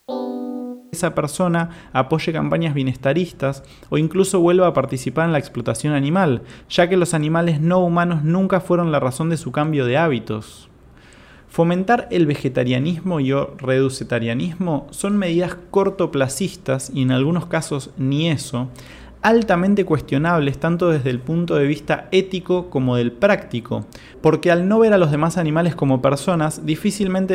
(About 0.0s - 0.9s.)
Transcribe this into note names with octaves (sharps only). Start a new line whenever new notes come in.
B3 C4 D4 G4